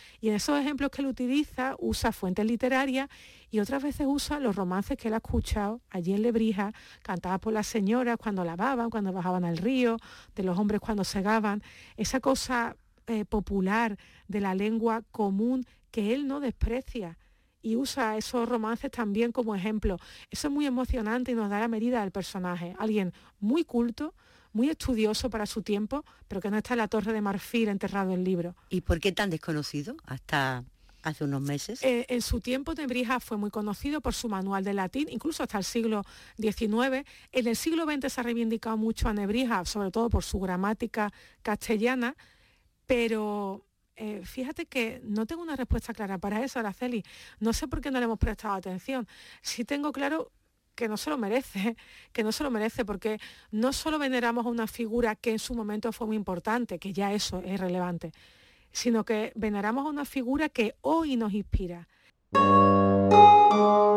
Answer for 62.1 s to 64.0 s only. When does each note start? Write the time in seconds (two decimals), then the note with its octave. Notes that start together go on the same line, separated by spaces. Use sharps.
62.35 G2 C#5
63.11 G#4 D#6
63.51 G#3 D6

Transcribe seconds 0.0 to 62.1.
Y en esos ejemplos que él utiliza, usa fuentes literarias y otras veces usa los romances que él ha escuchado allí en Lebrija, cantadas por las señoras cuando lavaban, cuando bajaban al río, de los hombres cuando segaban, esa cosa eh, popular de la lengua común que él no desprecia y usa esos romances también como ejemplo. Eso es muy emocionante y nos da la medida del personaje. Alguien muy culto, muy estudioso para su tiempo, pero que no está en la torre de marfil enterrado en libro. ¿Y por qué tan desconocido hasta hace unos meses? Eh, en su tiempo Nebrija fue muy conocido por su manual de latín, incluso hasta el siglo XIX. En el siglo XX se ha reivindicado mucho a Nebrija, sobre todo por su gramática castellana, pero eh, fíjate que no tengo una respuesta clara para eso, Araceli. No sé por qué no le hemos prestado atención. Sí tengo claro que no se lo merece, que no se lo merece, porque no solo veneramos a una figura que en su momento fue muy importante, que ya eso es relevante, sino que veneramos a una figura que hoy nos inspira,